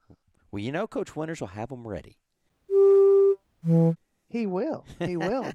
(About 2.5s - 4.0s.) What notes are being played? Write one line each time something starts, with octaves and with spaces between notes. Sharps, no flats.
G4
E3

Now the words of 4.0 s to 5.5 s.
He will, he will.